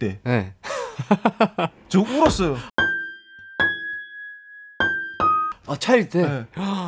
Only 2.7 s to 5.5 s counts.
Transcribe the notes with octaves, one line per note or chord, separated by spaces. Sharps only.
G6
G#6
G6
D#6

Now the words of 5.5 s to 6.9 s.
아 차일 때. 네.